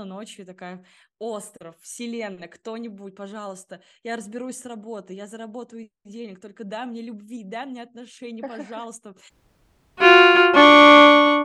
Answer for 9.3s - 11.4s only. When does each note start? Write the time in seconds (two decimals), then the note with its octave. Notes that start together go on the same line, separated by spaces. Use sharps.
9.99 F4 F#4
10.54 D4 C#6